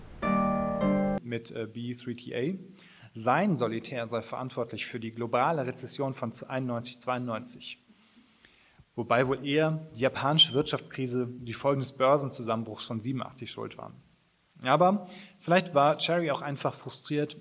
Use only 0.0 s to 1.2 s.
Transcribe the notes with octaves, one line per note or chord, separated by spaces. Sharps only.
D#2 D#3 G3 A#3 D5
D3 G3 D4 C5